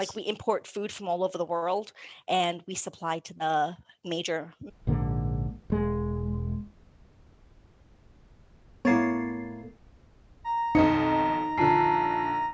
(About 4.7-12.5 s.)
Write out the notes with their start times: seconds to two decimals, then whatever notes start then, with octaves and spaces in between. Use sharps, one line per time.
4.87 A#1 G#2 D3 A#3
5.70 E1 G#3
8.85 A2 A#3 B3 C#5 A6 C7
10.44 A#5
10.75 B1 F2 D#4 D#5 C#7
11.58 A#1 D3 F4 A5 C7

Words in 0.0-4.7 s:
Like we import food from all over the world, and we supply to the major